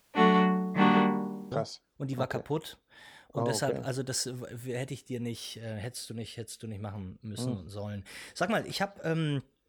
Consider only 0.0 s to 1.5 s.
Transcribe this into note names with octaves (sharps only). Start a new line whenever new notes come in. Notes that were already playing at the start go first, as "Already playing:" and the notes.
F#3 A3 D4 F#4
D#3 G3 A#3 D4 F#4